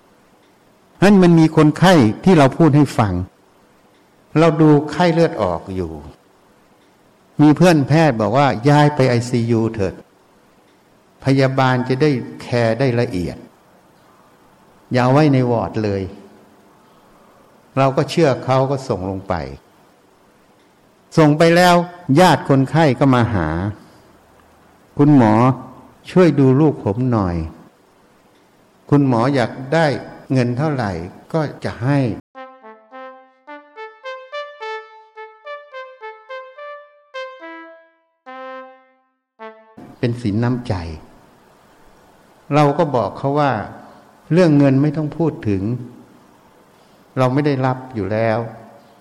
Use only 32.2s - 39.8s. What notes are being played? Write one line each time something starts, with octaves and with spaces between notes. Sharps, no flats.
C4
A3
C4
D4
A4
C5
D5
A4
A4
D5
C5
A4
C5
D5
C5
E4
C4
A3